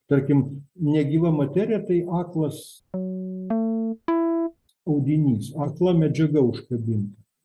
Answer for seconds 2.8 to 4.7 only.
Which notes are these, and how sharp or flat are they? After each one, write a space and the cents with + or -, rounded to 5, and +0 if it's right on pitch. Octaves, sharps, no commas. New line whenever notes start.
F#3 +10
A3 +35
E4 +15